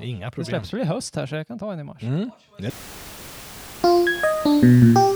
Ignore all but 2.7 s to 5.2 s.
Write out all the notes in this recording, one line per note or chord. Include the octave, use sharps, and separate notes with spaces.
F4
G#6
D#5
D4
B2
A#2
G4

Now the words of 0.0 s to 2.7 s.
inga Det problem. släpps väl i höst här så jag kan ta en i mars. Mm, det